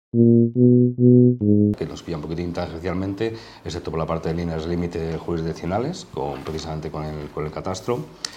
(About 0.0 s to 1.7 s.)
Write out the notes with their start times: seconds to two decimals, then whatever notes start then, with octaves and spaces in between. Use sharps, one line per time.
0.14 A#2
0.56 B2
0.99 B2
1.41 G#2